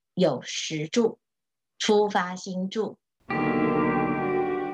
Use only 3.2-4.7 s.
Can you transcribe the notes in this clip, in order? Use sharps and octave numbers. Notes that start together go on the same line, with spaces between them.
B1 D3 D#3 A#3 G4
G2 F#4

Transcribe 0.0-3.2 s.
有十住，初发心住。